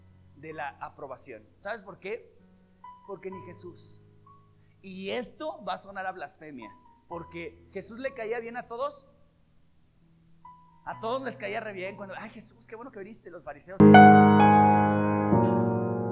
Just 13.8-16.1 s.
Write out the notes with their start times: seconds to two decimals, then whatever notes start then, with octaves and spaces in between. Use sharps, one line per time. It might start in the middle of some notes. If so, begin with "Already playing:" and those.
Already playing: G#2 D#3 G#3
13.94 F#5
14.40 G#5
15.32 A#2 F#3 A#3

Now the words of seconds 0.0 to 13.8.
de la aprobación. ¿Sabes por qué? Porque ni Jesús. Y esto va a sonar a blasfemia, porque Jesús le caía bien a todos. A todos les caía re bien cuando, ay Jesús, qué bueno que viniste, los fariseos